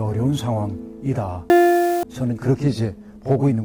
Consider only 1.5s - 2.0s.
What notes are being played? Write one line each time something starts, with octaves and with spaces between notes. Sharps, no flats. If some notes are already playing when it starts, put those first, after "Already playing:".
Already playing: F4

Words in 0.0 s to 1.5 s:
어려운 상황이다.